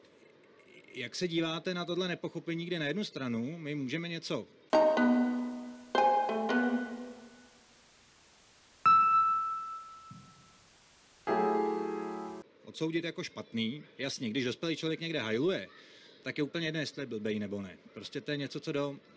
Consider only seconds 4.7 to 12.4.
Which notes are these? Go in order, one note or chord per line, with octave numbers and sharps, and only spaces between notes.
D#4 A#5
B3
C5 G#5
A3
A#3 B3
E6
F#3 A3 E4 G4 G#4